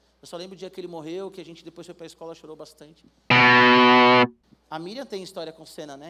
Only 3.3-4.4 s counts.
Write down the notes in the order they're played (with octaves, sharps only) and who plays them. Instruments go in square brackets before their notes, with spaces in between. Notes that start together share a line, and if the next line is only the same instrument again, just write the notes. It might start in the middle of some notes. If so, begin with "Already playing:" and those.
[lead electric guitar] B2